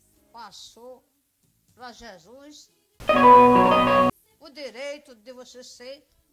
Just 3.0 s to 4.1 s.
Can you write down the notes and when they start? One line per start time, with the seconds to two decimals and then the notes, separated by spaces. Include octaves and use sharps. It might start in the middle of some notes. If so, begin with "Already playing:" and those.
3.09 D#5
3.13 B2 C#5
3.23 B4
3.34 B2
3.55 F#3 C#5
3.65 C#5
3.71 B2 D#5
3.87 C#5